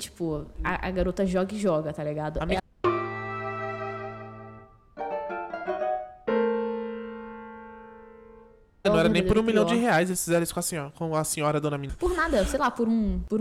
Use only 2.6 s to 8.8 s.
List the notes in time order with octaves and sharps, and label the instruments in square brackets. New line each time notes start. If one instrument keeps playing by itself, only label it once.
[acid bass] A2 [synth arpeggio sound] F4 [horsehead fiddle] G4 E5 [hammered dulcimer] D6
[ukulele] D4 A#4 G5
A4 D5
F4 A4 G5 A5
E4 F5
E4 F#4 G4 D#5
G#4 D#5 F#5
[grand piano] A3 A#4 C5